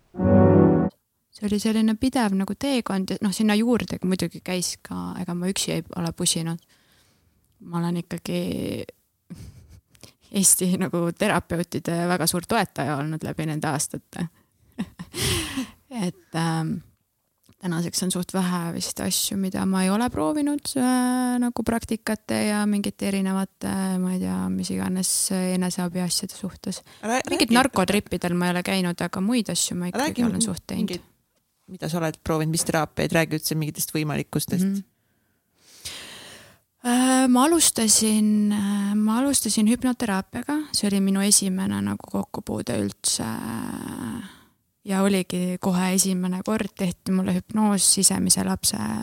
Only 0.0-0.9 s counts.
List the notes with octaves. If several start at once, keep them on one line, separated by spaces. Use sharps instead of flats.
E2 G2 D3 E3 F#3 G3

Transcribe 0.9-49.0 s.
see oli selline pidev nagu teekond ja noh, sinna juurde muidugi käis ka, ega ma üksi ei ole pusinud. ma olen ikkagi Eesti nagu terapeutide väga suur toetaja olnud läbi nende aastate et ähm, tänaseks on suht vähe vist asju, mida ma ei ole proovinud äh, nagu praktikate ja mingite erinevate, ma ei tea, mis iganes eneseabi asjade suhtes. mingit narkotrippidel ma ei ole käinud, aga muid asju ma ikkagi räägi olen suht teinud. mida sa oled proovinud, mis teraapiaid, räägi üldse mingitest võimalikkustest mm. -hmm ma alustasin, äh, ma alustasin hüpnoteraapiaga, see oli minu esimene nagu kokkupuude üldse ja oligi kohe esimene kord tehti mulle hüpnoos sisemise lapse